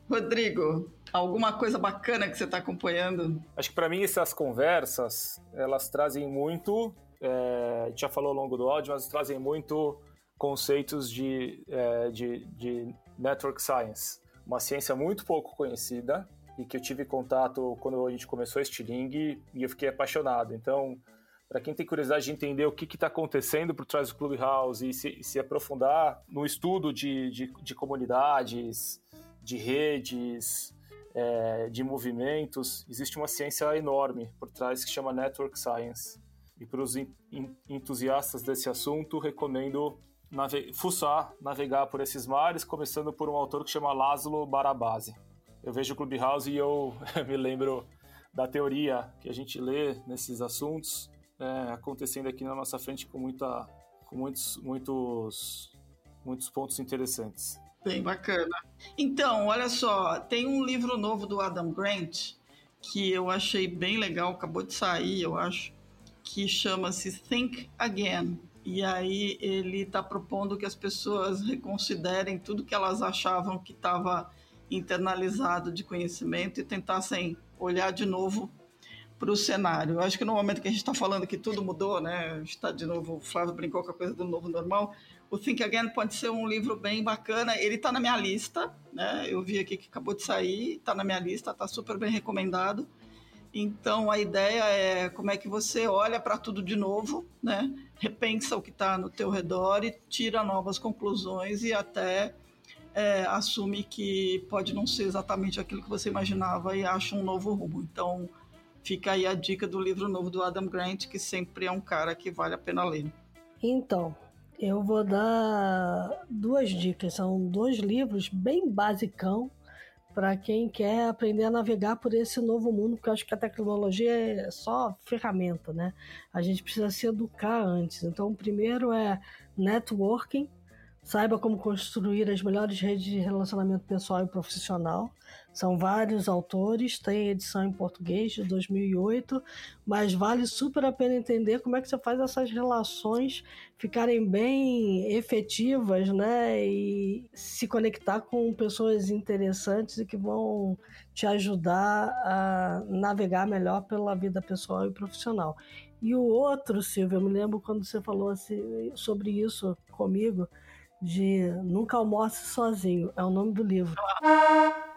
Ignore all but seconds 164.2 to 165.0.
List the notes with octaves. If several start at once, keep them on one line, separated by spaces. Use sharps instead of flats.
D#4